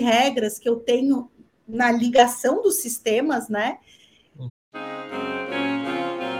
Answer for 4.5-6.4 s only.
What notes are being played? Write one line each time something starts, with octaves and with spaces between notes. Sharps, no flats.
C#3 G#3 C4 D#4
F#2 C#3 G#3 C4
A#2 F#3 C#4
C#3 F3 C4 F4
A#2 F#3 C4 F4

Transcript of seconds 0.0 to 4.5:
regras que eu tenho na ligação dos sistemas, né? Uhum.